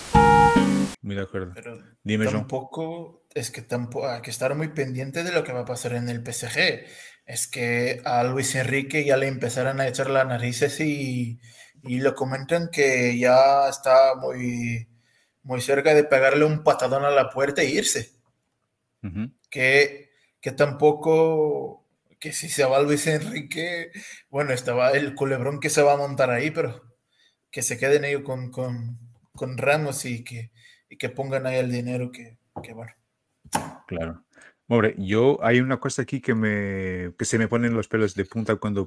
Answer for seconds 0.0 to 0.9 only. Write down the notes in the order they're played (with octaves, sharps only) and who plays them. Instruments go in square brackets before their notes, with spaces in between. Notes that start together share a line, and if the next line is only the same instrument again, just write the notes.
[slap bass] G#1 C#2 [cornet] A#4 [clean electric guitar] G#5
[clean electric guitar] D2 [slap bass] G3 B3 C#4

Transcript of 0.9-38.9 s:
muy de acuerdo. Pero Dime, tampoco es que tampoco hay que estar muy pendiente de lo que va a pasar en el PSG. Es que a Luis Enrique ya le empezaron a echar las narices y, y lo comentan que ya está muy, muy cerca de pegarle un patadón a la puerta e irse. Ujú. Que, que tampoco, que si se va Luis Enrique, bueno, estaba el culebrón que se va a montar ahí, pero que se queden ellos con, con, con Ramos y que, y que pongan ahí el dinero que, que. Claro. Hombre, yo hay una cosa aquí que me que se me ponen los pelos de punta cuando